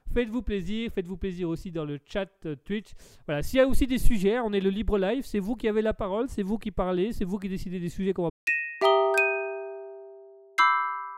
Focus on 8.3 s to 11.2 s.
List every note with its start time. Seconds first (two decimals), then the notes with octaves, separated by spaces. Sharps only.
8.47 A#6 D#7 E7
8.81 G4 E5 G5 A#5 D#6 G7
9.14 G6 D#7
10.58 B5 D6 E6 G6 C7